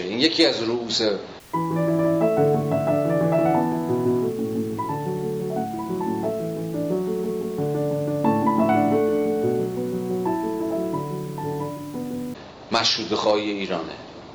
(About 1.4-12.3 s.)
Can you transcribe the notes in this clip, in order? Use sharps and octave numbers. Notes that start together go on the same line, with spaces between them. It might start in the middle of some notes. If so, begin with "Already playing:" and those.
E3 B5
E3
D5
E4
D5
E4
A3 E5
D3 F#5
A3
D3 E5
D4 E5
E3 D5
E3
E5
E3
F#5
B3 A5
E4
B2
B2
A3
A2
A2
A3
B5
D3 A5
F#3
A3
F#3
E5
A2 F#5
E4
B5
F#3
A5
A2
A3 E5
E3
E3
D4
F#3
A3
A3
A3
D3
D4
D3
D4
A2 A5
A2 B5
A2 E5
F#5
D4
A3
D4
A3
B2
F#3
B3
F#3
F#3
E4 A5
A3
E4
E5
F#3
D3 B5
F#3
F#3
A5
D3
D4 B5
D4
B3
B3